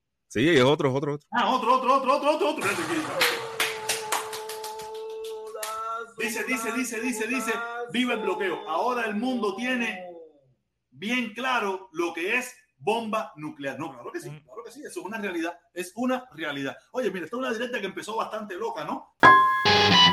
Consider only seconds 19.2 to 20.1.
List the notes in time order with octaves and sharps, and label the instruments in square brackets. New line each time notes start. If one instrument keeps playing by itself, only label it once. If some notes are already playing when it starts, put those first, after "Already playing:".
[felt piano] C6 G#6
[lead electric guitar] G2 G#4
F2 B5